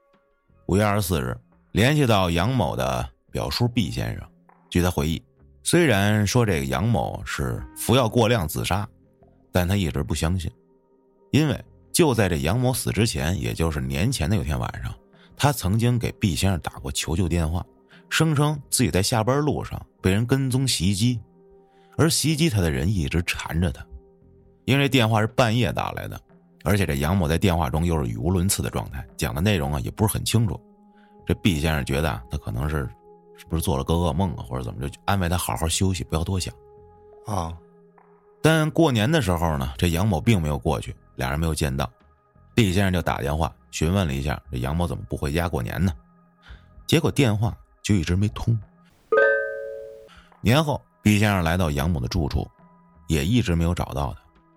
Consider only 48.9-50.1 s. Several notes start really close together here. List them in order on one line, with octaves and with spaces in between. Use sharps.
A4 C#5 D#5